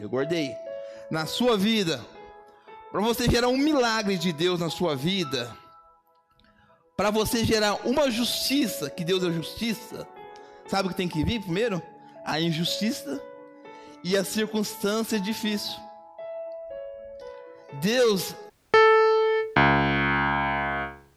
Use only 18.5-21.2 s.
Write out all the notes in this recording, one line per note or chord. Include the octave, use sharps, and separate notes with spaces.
A4
C#2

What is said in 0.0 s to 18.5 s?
eu guardei, na sua vida, para você gerar um milagre de Deus na sua vida, para você gerar uma justiça, que Deus é justiça, sabe o que tem que vir primeiro? A injustiça e a circunstância difícil. Deus,